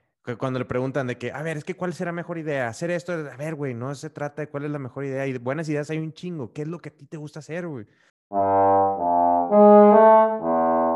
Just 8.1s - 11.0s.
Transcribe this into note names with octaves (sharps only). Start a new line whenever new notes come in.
G2
F2
G#3
A3
E2